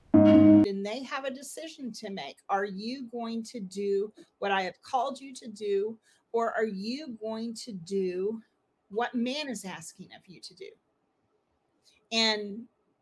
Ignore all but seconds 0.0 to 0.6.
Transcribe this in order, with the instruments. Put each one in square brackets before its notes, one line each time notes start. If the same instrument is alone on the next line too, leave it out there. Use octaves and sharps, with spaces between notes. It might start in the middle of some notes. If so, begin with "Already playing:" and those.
[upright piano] G#2
G#2